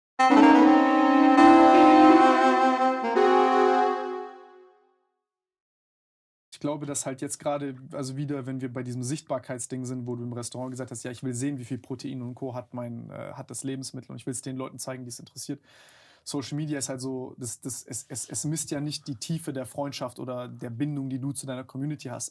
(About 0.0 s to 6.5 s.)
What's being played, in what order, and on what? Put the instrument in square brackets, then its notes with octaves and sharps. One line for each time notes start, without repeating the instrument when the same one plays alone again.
[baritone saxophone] C4
[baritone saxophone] B3 [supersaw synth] C#4 D#4
[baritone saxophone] A3
A#3
B3
C4
[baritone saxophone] C4 [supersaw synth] D4 E4
[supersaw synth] D#4 F4
E4 F#4
[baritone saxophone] C4
A#3
[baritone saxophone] C4 [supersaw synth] F#4 G#4
[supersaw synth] F#4 G#4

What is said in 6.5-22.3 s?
Ich glaube, dass halt jetzt gerade, also wieder, wenn wir bei diesem Sichtbarkeitsding sind, wo du im Restaurant gesagt hast, ja, ich will sehen, wie viel Protein und Co. hat mein, äh, hat das Lebensmittel und ich will es den Leuten zeigen, die es interessiert. Social Media ist halt so, das, das, es, es, es misst ja nicht die Tiefe der Freundschaft oder der Bindung, die du zu deiner Community hast.